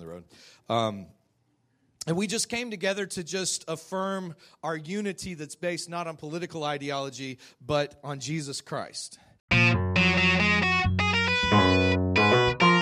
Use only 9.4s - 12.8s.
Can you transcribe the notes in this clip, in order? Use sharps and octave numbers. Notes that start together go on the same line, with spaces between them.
A#2 F3
F#2
F2 F#3
F#3
G#3
F#4
F#2
G#4
A#4
B4
F#2
G#2
F#2
G#2 B4
B2
D#3
F3 A#4